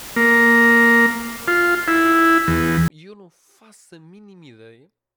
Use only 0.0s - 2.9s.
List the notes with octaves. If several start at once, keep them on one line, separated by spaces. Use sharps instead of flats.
A#3
F4
E4
E2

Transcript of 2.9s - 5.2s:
E eu não faço a mínima ideia